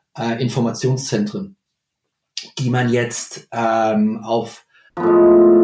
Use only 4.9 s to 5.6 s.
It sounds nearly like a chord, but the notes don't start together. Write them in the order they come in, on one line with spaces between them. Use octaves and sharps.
F3 B3 A2 G#3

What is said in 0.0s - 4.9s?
äh, Informationszentren, die man jetzt ähm, auf